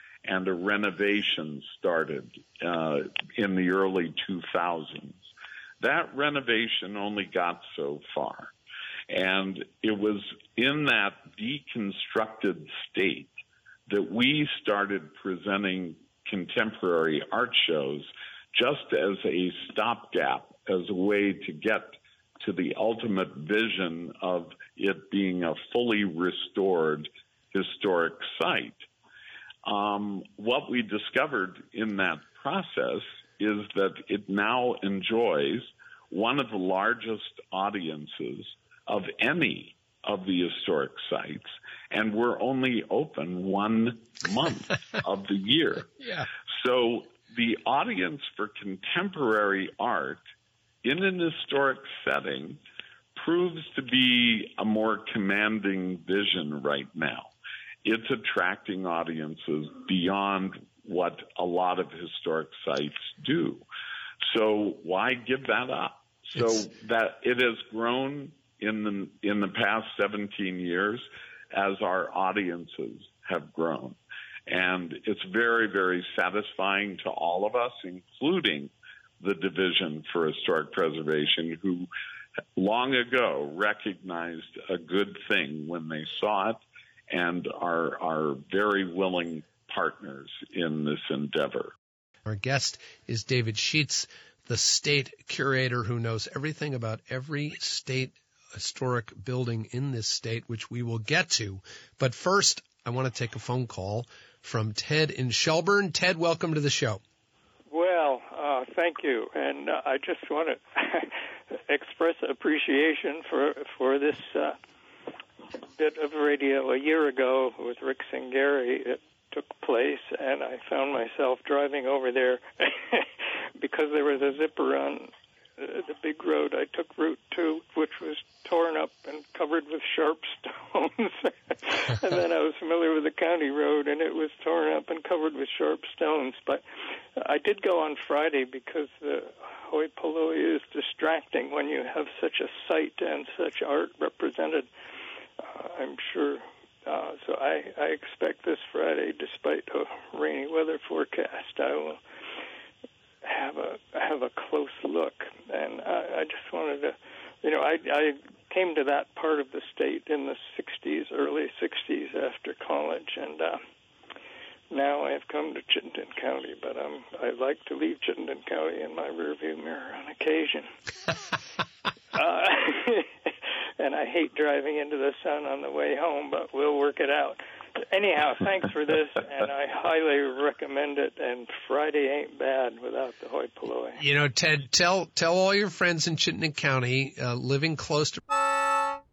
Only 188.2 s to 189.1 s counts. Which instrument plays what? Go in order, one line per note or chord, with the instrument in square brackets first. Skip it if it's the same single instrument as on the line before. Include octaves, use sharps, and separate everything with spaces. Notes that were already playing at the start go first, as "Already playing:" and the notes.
[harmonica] C#4 A5 E6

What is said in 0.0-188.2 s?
and a renovation started uh, in the early 2000s. That renovation only got so far. And it was in that deconstructed state that we started presenting contemporary art shows just as a stopgap, as a way to get to the ultimate vision of it being a fully restored historic site. Um, what we discovered in that process is that it now enjoys one of the largest audiences of any of the historic sites, and we're only open one month of the year. Yeah. So the audience for contemporary art in an historic setting proves to be a more commanding vision right now. It's attracting audiences beyond what a lot of historic sites do. So why give that up? So it's... that it has grown in the in the past 17 years as our audiences have grown. And it's very, very satisfying to all of us, including the Division for Historic Preservation, who long ago recognized a good thing when they saw it and are, are very willing partners in this endeavor. Our guest is David Schutz, the state curator who knows everything about every state historic building in this state, which we will get to. But first, I want to take a phone call from Ted in Shelburne. Ted, welcome to the show. Well, uh, thank you, and uh, I just want to express appreciation for for this uh, bit of radio a year ago with Rick Singari. It took place, and I found myself driving over there because there was a zipper on uh, the big road I took Route 2, which was torn up and covered with sharp stones. and then I was familiar with the county road, and it was torn up and covered with sharp stones. But I did go on Friday because the hoi polloi is distracting when you have such a site and such art represented. Uh, I'm sure uh, so I, I expect this Friday, despite a rainy weather forecast, I will have a have a close look. And I, I just wanted to, you know, I, I came to that part of the state in the '60s, early '60s after college, and uh, now I have come to Chittenden County. But um, I like to leave Chittenden County in my rearview mirror on occasion. uh, and I hate driving into the sun on the way home, but we'll work it out anyhow, thanks for this, and I highly recommend it. And Friday ain't bad without the hoi polloi. You know, Ted, tell tell all your friends in Chittenden County, uh, living close to